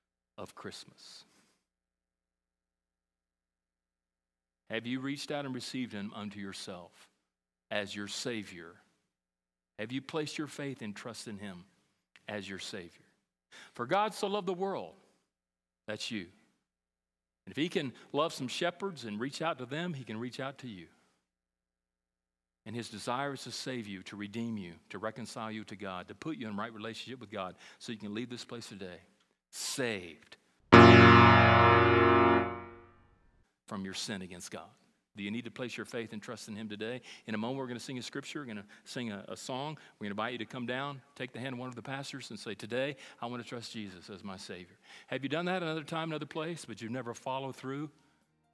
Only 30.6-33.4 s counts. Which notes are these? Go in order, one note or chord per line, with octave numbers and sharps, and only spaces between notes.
F#2 A#2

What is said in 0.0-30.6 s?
of Christmas? Have you reached out and received Him unto yourself as your Savior? Have you placed your faith and trust in Him as your Savior? For God so loved the world, that's you, And if he can love some shepherds and reach out to them, he can reach out to you. And his desire is to save you, to redeem you, to reconcile you to God, to put you in right relationship with God so you can leave this place today saved